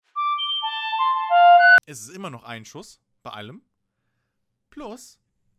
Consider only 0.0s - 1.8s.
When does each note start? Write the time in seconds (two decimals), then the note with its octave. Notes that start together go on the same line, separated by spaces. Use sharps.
0.16 D6
0.38 G7
0.62 A5
0.99 C6
1.15 A5
1.29 F5
1.58 F#6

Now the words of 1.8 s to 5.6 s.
ist es immer noch ein Schuss bei allem. Plus,